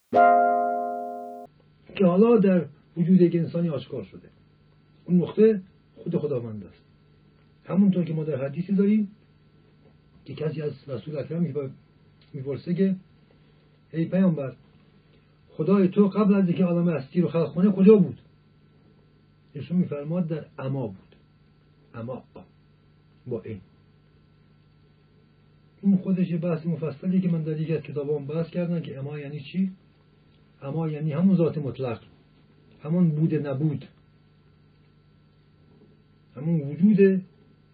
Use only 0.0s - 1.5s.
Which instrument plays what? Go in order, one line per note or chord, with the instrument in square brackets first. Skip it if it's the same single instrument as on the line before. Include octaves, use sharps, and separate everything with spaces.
[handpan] B3 G#4 C5 D#5 F5